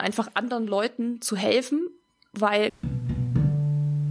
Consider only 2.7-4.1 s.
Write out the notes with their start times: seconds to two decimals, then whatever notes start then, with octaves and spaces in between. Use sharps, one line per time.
2.83 B2
3.09 B2
3.35 D3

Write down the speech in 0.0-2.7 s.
einfach anderen Leuten zu helfen, weil